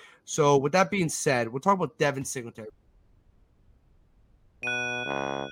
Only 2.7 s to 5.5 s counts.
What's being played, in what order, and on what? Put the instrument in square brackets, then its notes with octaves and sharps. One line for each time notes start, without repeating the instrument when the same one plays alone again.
[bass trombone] B2 [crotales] F#6 D#7
[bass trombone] C#2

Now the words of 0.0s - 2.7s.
So, with that being said, we'll talk about Devin Singletary.